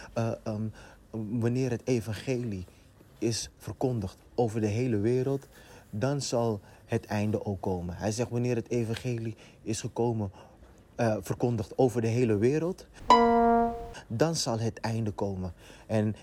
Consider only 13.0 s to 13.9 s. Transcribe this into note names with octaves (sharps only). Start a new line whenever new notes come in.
A#3 B5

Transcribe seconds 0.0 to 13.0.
uh, um, wanneer het evangelie is verkondigd over de hele wereld, dan zal het einde ook komen. Hij zegt, wanneer het evangelie is gekomen, uh, verkondigd over de hele wereld,